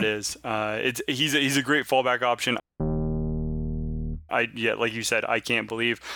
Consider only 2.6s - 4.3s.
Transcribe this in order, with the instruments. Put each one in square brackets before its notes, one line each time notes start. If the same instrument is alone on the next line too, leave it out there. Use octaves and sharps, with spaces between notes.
[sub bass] D#1 [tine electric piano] D#2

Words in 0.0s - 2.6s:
it is. Uh, it's he's a, he's a great fallback option.